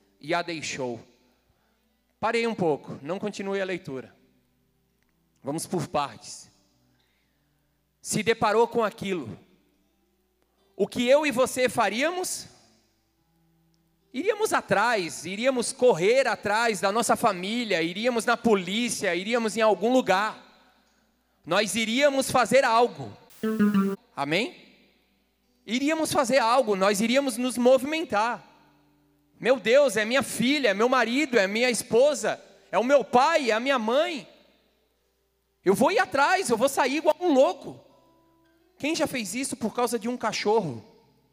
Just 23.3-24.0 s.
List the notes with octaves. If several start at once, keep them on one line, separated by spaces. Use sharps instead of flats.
A3
G#3
G3